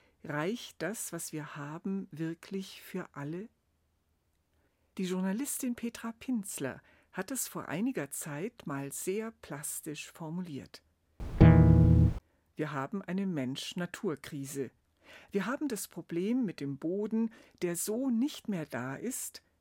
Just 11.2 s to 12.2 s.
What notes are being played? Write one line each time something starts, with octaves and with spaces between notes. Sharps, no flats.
E2 A#2 D#3 E3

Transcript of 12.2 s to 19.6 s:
Wir haben eine Mensch-Natur-Krise. Wir haben das Problem mit dem Boden, der so nicht mehr da ist,